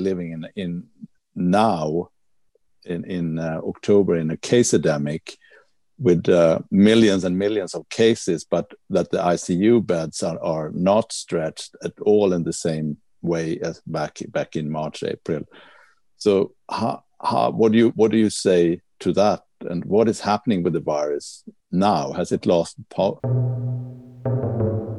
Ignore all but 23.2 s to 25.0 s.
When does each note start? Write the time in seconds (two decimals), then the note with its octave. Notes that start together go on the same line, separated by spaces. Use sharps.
23.24 B2
24.25 B2
24.43 A2
24.60 G#2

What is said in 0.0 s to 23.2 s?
living in in now in in uh, october in a case epidemic with uh, millions and millions of cases, but that the ICU beds are, are not stretched at all in the same way as back back in March, April. So, how, how, what do you what do you say to that? And what is happening with the virus now? Has it lost po